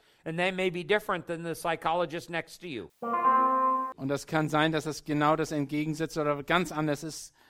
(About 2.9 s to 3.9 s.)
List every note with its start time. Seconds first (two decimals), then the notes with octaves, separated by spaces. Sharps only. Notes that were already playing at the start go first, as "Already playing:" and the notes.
3.02 A#3
3.13 F4
3.25 C4